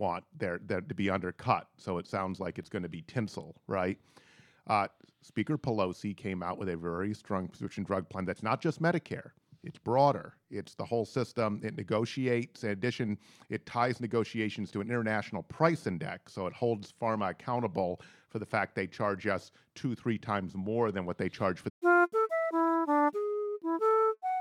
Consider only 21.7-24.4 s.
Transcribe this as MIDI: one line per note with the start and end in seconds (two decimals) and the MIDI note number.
21.83 22.04 65
22.13 22.25 69
22.30 22.49 76
22.52 22.84 64
22.87 23.08 62
23.14 23.55 68
23.63 23.78 64
23.80 24.10 69
24.23 24.39 78